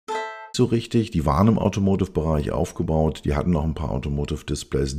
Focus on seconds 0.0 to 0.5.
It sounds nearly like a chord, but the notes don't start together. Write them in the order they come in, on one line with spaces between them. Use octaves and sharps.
A4 C5 E5